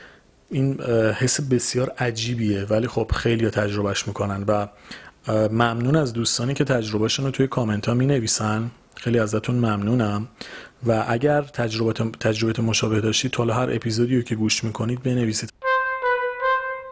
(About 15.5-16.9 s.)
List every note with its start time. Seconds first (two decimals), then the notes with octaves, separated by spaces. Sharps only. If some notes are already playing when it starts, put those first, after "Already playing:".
15.65 C5
16.03 B4
16.42 C5